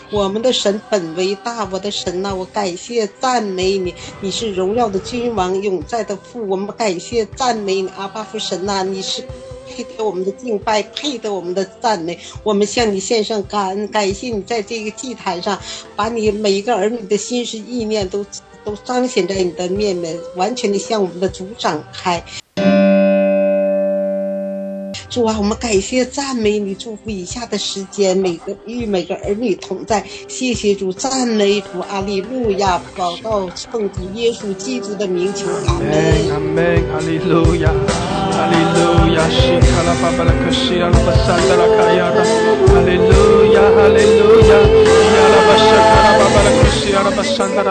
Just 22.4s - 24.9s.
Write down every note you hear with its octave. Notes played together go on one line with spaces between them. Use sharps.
G3 D4 F4